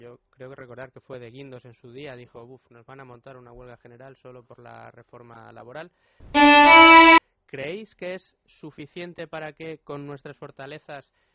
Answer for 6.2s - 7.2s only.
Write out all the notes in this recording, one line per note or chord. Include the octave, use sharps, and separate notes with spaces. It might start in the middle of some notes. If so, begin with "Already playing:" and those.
D4
E4